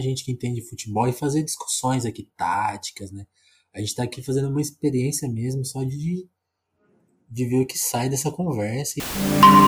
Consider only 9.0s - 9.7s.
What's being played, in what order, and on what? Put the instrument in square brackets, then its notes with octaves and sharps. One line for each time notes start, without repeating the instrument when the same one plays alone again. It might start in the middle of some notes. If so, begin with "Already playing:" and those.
[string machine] F2 D3 G3
[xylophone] C6